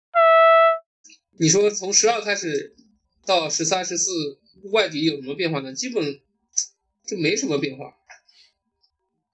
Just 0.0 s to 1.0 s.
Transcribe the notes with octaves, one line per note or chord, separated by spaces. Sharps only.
E5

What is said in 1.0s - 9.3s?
你说从十二开始到十三、十四，外底有什么变化呢？基本就没什么变化。